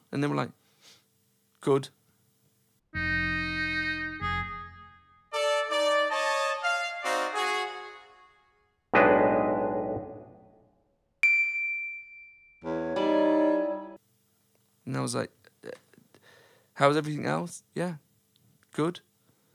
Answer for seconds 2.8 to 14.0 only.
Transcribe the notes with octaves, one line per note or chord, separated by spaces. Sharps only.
F1 D#4
F1 G#4
A4 D5
D#4 D5
C#5 D#5 A5
F5
C4 D#4 F#4 D5 F5
F#4 G#4
B1 A2 G#3 D4 B4 D#5
D7
E2 C#5
G3 D#4 E4 D5 G#5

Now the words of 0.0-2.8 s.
And they were like, good.